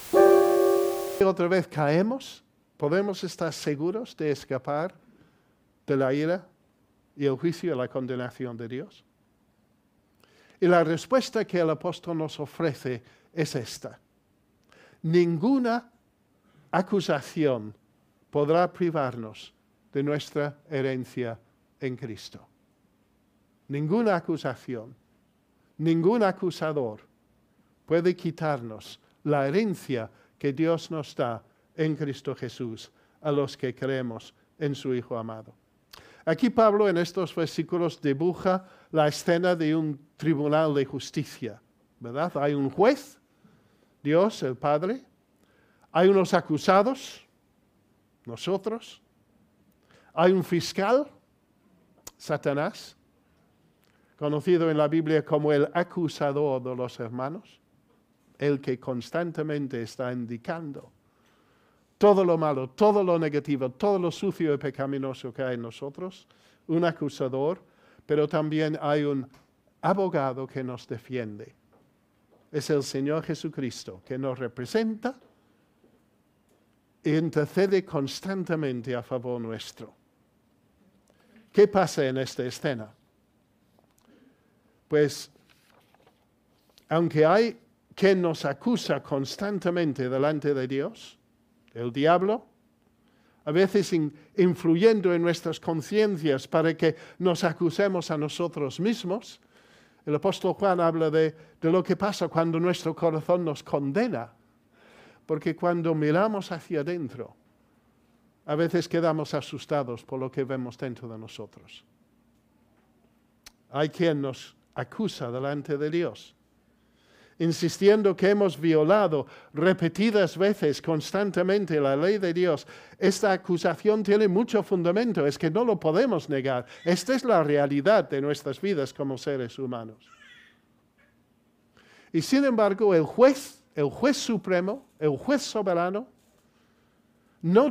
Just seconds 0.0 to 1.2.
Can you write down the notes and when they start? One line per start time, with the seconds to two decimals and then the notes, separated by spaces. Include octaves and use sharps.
0.13 F4 G4 C#5 D5 G5